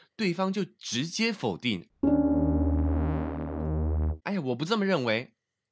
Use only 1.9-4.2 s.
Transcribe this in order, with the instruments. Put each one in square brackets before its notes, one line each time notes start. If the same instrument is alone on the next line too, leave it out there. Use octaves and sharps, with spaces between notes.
[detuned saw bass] D#2 [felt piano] C#4 D4